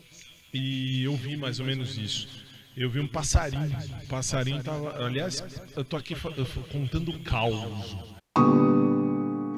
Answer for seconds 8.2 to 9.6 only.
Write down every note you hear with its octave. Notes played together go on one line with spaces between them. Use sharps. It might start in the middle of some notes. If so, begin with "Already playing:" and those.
A#2 D3 G3 B3 C#6 D#6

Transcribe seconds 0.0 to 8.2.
E eu vi mais ou menos isso. Eu vi um passarinho. O passarinho tava. Aliás, eu tô aqui contando o caos.